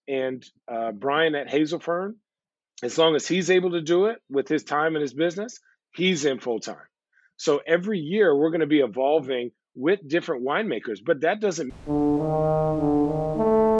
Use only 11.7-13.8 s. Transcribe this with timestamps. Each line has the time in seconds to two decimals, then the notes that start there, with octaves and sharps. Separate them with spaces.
11.88 D3
12.18 D#3
12.77 D3
13.07 D#3
13.36 A3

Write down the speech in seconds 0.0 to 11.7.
and uh, Brian at Hazelfern, as long as he's able to do it with his time and his business, he's in full time. So every year we're going to be evolving with different winemakers, but that doesn't